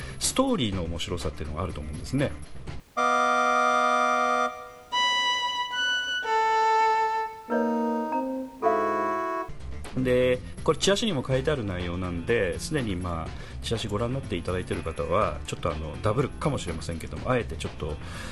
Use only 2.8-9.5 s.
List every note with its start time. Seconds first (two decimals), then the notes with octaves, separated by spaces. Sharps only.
2.97 B3 D#5 F5 D6
4.93 B5
5.72 F#6
6.25 A4
7.50 A#3 D#4 B4 C#5 D#5
8.12 C4 A#5
8.62 G#2 E4 F#4 A4 F5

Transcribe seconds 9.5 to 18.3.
でこれチラシにも書いてある内容なんですでにまあチラシご覧になっていただいている方はちょっとあのダブルかもしれませんけどもあえてちょっと、